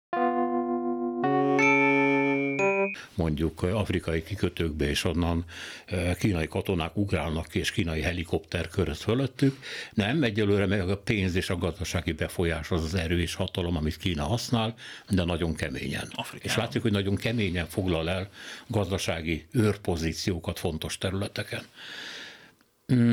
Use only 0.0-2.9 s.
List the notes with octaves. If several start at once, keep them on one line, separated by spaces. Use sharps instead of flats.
B3 F4
C#3 F#4
A5 E6 A6 C#7 D7
G3 D#7